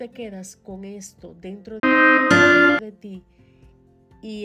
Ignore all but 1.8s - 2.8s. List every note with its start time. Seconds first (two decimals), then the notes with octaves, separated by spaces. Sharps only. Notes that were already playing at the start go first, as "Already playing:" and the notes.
1.83 C4 D#4
2.30 D4 F4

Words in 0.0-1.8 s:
te quedas con esto dentro